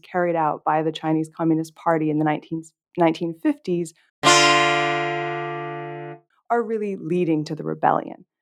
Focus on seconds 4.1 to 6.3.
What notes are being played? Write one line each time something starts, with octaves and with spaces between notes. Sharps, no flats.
D3 D4 F4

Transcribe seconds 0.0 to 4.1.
carried out by the Chinese Communist Party in the 19, 1950s